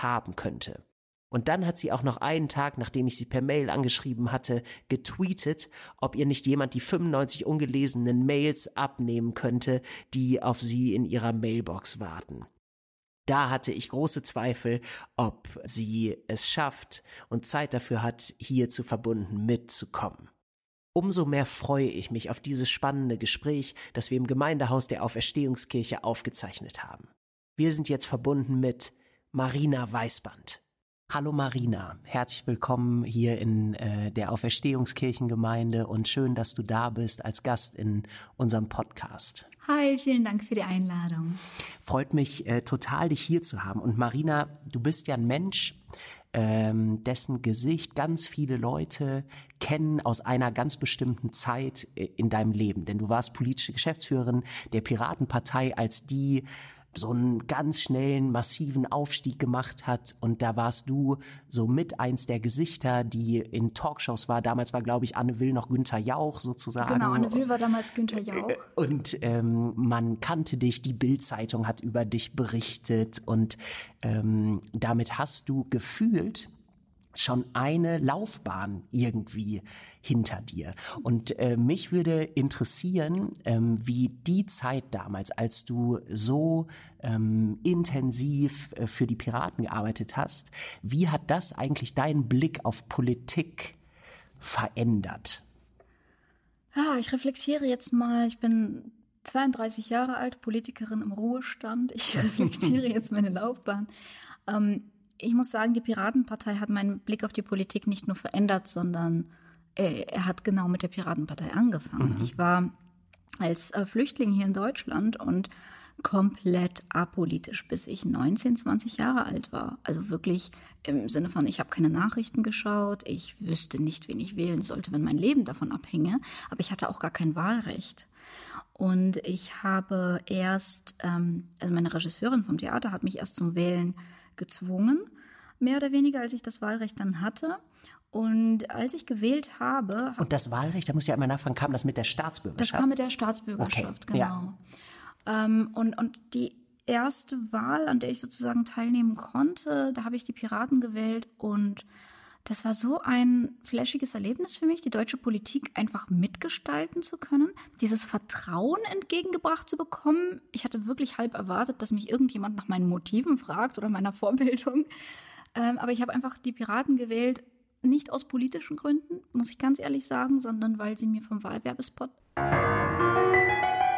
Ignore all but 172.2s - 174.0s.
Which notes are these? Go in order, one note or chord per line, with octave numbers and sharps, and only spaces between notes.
C#2
G#1
F#1
A#2
F#4
B6
G#5
F#5
G5